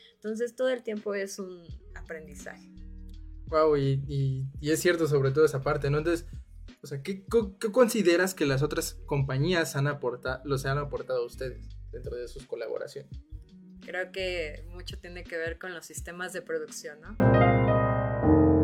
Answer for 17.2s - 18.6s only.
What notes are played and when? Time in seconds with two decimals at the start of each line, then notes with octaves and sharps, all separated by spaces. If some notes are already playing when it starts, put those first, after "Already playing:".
Already playing: C2 A#2 G#3 C4
17.34 D#5
17.41 F5
17.68 D#5
18.22 F1 D#2 D#3